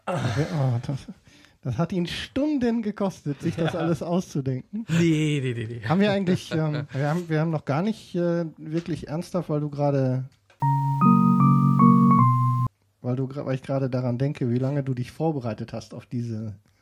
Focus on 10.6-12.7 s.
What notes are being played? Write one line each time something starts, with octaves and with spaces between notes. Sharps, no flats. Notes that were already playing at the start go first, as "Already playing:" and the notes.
C#3 A#5
F#3 A#3 D#6
C#3 D6
F#3 A#3 C#6
C#6
B2 C6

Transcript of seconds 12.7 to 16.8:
weil du, weil ich gerade daran denke, wie lange du dich vorbereitet hast auf diese,